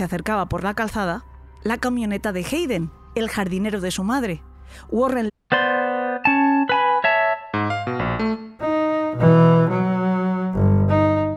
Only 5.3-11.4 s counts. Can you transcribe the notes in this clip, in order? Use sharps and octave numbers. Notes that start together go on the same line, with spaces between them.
B3 C5 D5 C6
C#4 A5
B4 G#5 B5
C#5 E5 A5
G#2
F5
B2
A#1
A3
D#4
B2 E3
F#3
G1
D#4